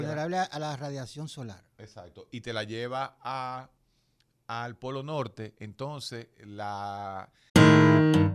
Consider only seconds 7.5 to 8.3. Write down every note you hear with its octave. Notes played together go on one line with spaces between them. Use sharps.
A2 D#3 G#3 E4
G2